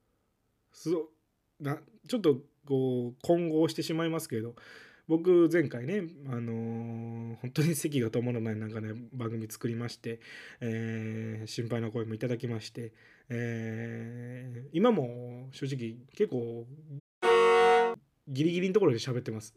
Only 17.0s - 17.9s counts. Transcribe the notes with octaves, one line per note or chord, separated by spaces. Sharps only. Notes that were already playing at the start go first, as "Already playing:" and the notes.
F#3 A#3 F#4